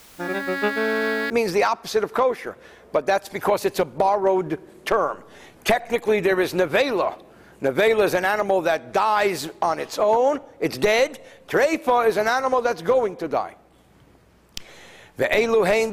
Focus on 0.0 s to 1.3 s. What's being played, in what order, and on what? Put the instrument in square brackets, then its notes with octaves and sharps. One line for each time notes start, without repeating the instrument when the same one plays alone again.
[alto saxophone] F3 [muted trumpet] C#4
[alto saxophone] F#3
G3
F#3
G#3
A3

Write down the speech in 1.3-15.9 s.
means the opposite of kosher. But that's because it's a borrowed term. Technically, there is nevela. Nevela is an animal that dies on its own, it's dead. Treifa is an animal that's going to die. The Eluhain,